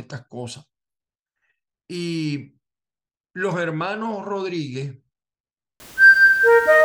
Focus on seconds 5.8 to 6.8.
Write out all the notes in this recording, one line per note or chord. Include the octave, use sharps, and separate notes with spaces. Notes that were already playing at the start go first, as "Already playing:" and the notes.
G6
A#4
D#5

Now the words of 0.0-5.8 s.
estas cosas. Y los hermanos Rodríguez